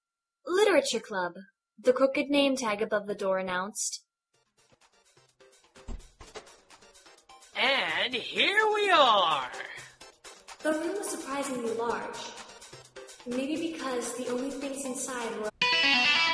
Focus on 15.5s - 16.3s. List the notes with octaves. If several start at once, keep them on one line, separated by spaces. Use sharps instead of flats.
B4
E4
C#4
B3
D4
E4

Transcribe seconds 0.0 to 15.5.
Literature Club, the crooked name tag above the door announced. And here we are. The room was surprisingly large. Maybe because the only things inside were